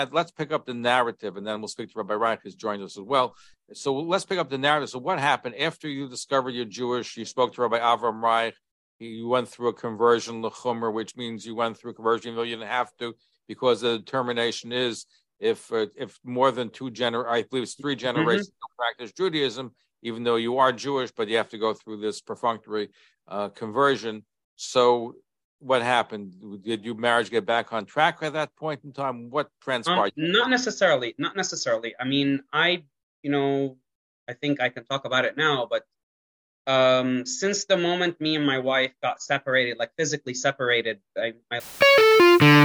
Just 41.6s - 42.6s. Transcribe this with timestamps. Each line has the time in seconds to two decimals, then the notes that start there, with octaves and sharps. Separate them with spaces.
41.82 C#5
41.98 A4
42.20 F4
42.41 D3